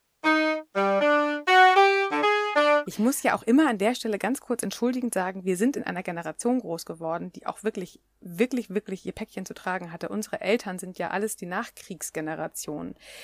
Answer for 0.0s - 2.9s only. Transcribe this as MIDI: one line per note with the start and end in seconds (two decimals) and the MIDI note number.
0.24 0.56 63
0.76 0.97 55
1.01 1.34 62
1.47 1.71 66
1.76 2.05 67
2.11 2.20 50
2.23 2.50 68
2.55 2.77 62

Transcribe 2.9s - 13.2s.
Ich muss ja auch immer an der Stelle ganz kurz entschuldigend sagen, wir sind in einer Generation groß geworden, die auch wirklich, wirklich, wirklich ihr Päckchen zu tragen hatte. Unsere Eltern sind ja alles die Nachkriegsgeneration.